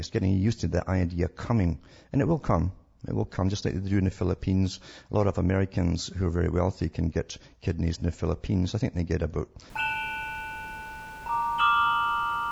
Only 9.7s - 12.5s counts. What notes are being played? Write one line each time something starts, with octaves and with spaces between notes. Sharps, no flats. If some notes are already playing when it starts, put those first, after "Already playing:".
A5 F#6 D7 E7 F7 G7
A#5 D6
D6 D#6 F6 E7 F#7 G7
A#5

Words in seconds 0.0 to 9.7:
It's getting used to the idea coming. And it will come. It will come just like they do in the Philippines. A lot of Americans who are very wealthy can get kidneys in the Philippines. I think they get about